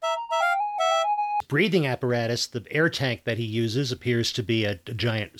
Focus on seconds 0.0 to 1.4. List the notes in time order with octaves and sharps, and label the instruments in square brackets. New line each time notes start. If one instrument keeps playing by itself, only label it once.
[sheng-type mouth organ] E5 [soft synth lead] A#5
[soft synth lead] A#5
[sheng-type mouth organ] E5 [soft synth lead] A#5
[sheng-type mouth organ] F5 [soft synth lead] G5
[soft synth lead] G#5
[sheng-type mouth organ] E5 [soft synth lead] F#5
[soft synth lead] G5
G#5
G#5